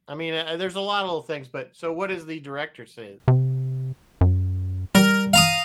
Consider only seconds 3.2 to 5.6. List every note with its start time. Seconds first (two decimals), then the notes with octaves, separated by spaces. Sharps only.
3.28 C3
4.21 F#2
4.95 G3 A#4
5.33 F5 A#5 D#6